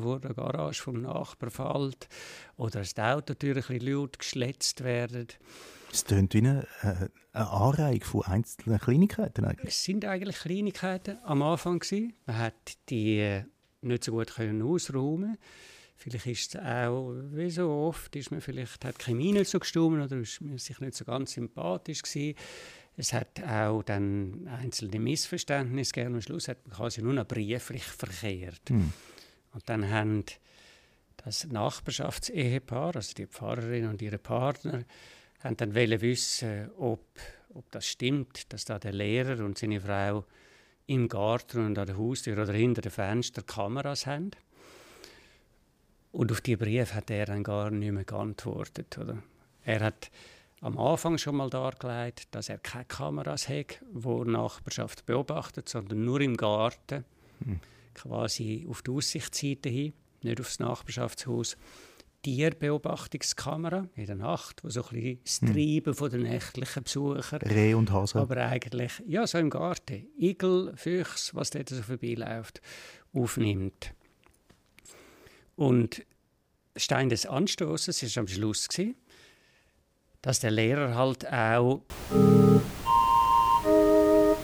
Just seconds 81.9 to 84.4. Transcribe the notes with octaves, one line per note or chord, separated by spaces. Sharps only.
A#2 D#3 G3 C4 G#4 A4
A#5 C6
D#4 G#4 D#5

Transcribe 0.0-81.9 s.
vor der Garage vom Nachbar fällt. Oder dass die Autotüren ein bisschen laut geschletzt werden. Es klingt wie eine, äh, eine Anreihung von einzelnen Kleinigkeiten eigentlich. Es sind eigentlich Kleinigkeiten am Anfang gewesen. Man hat die äh, nicht so gut können ausräumen Vielleicht ist es auch, wie so oft, ist man vielleicht, hat die Chemie nicht so gestimmt oder ist man sich nicht so ganz sympathisch gewesen. Es hat auch dann einzelne Missverständnisse gegeben. Am Schluss hat man quasi nur noch brieflich verkehrt. Mhm. Und dann haben das Nachbarschaftsehepaar, also die Pfarrerin und ihre Partner, haben dann wissen, ob, ob das stimmt, dass da der Lehrer und seine Frau im Garten und an der Haustür oder hinter dem Fenster Kameras haben. Und auf die Brief hat er dann gar nicht mehr geantwortet. Oder? Er hat am Anfang schon mal dargelegt, dass er keine Kameras hat, wo Nachbarschaft beobachtet, sondern nur im Garten, hm. quasi auf die Aussichtsseite hin, nicht aufs Nachbarschaftshaus. Tierbeobachtungskamera in der Nacht, wo so ein bisschen das hm. Treiben von den nächtlichen Besuchern. Reh und Hase. Aber eigentlich, ja, so im Garten. Igel, Füchs, was dort so vorbeiläuft, aufnimmt. Und Stein des Anstoßes war am Schluss, gewesen, dass der Lehrer halt auch